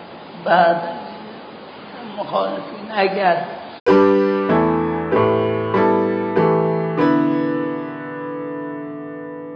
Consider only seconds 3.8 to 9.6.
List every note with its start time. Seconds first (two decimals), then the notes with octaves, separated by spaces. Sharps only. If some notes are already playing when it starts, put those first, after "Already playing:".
3.86 G3 D4 G4 B4
4.49 E2 E3 A3 E4
5.11 A2 A3 G4 B4
5.74 G3 B3 E4 A4
6.36 E3 A3 G4 B4
6.98 D3 B3 E4 B4